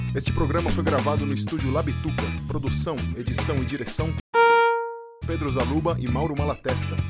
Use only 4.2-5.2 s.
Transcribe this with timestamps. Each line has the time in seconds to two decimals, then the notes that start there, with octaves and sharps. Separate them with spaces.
4.35 A#4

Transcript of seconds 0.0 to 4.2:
Este programa foi gravado no estúdio Labituca. Produção, edição e direção